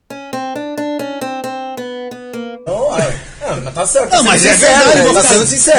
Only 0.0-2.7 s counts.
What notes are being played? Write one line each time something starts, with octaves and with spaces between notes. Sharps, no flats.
C#4
C4
D4
D4
C#4
C4
C4
B3
B3
A#3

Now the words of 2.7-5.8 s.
ó, não, mas tá certo. Não, mas é sincero, verdade, né? vou Tá ficar, sendo sincero.